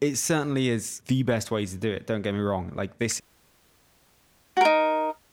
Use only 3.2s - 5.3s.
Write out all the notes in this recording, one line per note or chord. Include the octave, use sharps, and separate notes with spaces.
D#4 F#4 A#4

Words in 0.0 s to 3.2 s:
it certainly is the best way to do it don't get me wrong like this